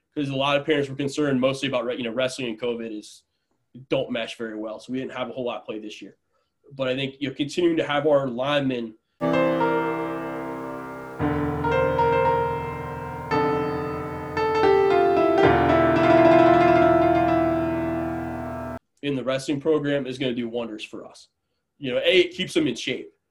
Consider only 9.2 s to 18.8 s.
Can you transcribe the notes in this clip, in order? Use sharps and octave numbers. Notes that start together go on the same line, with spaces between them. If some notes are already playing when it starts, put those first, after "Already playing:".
Already playing: C2 C3 E3 D5
C5
A#4
E1 D2 D3
A#4
C5
A#4
C5
A#4
F1 F2 D3 A4
A4
A4
G4
F4
E4
G4
E1 E2 D3 F4
E4
E4
F4
E4
F4
E4
F4
E4
F4
E4
F4
E4
F4
E4
F4
F4
E4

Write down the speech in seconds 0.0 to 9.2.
because a lot of parents were concerned mostly about you know wrestling and COVID is don't mesh very well. So we didn't have a whole lot play this year. But I think you know continuing to have our linemen